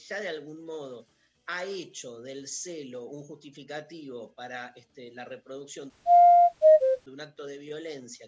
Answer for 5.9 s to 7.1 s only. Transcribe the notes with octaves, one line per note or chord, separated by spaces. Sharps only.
F5
D#5
C5